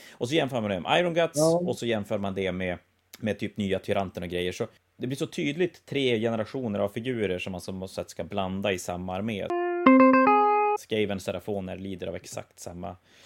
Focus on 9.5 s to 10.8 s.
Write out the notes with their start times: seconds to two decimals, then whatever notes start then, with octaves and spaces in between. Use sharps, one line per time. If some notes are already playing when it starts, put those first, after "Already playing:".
Already playing: F4
9.86 C4 C5
10.00 C5
10.13 C5
10.27 G#4